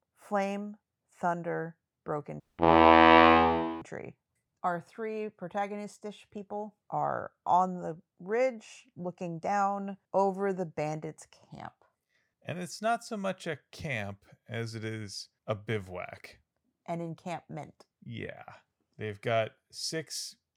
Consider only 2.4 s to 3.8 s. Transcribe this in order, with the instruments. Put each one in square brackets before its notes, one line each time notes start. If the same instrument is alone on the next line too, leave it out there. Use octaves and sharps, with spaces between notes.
[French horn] E2